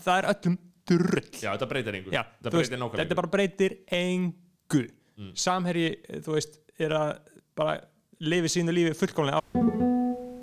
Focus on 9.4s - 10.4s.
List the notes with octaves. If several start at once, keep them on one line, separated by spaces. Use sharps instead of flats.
B3
A#3
A4
A3
B3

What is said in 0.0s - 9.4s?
það er öllum drull. Já, þetta breytir einhver Já, þetta veist, breytir Mm. þetta bara breytir engu. Samherji, þú veist, er að bara lifi sínu lífi fullkomlega